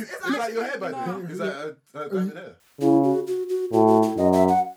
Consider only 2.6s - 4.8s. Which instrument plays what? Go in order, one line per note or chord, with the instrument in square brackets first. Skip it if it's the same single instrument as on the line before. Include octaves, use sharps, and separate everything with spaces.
[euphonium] C#3 [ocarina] E4
[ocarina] F#4
F#4
F#4
[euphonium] A2 [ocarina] F#4
[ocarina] F#4
E4
[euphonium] F#2 [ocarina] D#5
[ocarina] E5
F#5